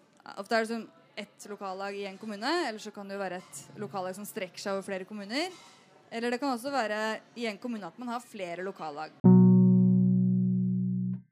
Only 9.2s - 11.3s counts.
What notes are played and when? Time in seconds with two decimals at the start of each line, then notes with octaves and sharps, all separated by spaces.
9.24 B2 F#3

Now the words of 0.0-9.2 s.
Ofte er det sånn ett lokallag i en kommune, eller så kan det jo være et lokallag som strekker seg over flere kommuner. Eller det kan også være i en kommune at man har flere lokallag.